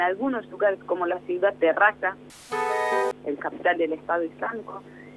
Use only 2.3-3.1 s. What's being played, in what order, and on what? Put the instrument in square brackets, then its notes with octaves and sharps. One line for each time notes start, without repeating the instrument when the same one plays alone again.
[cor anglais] B3 [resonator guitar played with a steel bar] G#4 A4
[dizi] D#5
[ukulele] G4 B4